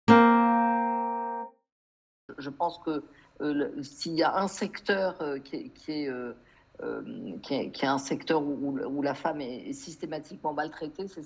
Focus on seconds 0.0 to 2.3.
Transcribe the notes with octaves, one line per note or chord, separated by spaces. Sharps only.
A#3 C4 F5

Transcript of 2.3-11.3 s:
Je, pense que euh, s'il y a un secteur qui est, qui est qui, est, qui, est, un secteur où, où la femme est, systématiquement maltraitée, c'est le